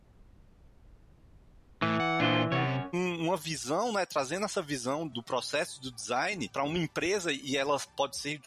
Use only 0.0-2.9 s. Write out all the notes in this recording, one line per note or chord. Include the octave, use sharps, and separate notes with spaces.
A2 E3
F#5
A#2 D4 F4 C5
F#2 C3 C#5